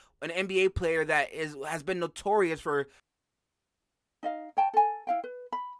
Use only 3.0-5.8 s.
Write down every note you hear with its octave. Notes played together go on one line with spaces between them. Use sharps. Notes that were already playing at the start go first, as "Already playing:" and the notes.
D#4 D#5 F5
C#5 G5 A5
A4 G#5
E4 F5 G5
B4
B5